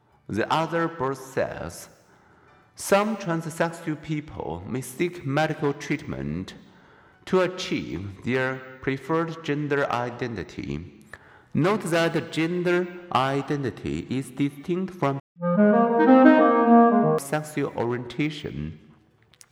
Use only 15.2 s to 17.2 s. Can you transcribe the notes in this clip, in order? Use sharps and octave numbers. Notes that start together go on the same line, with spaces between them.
F3
G#3
A#3
A#3
D#4
C4
D#4
A#3
A#3
G#3
D#3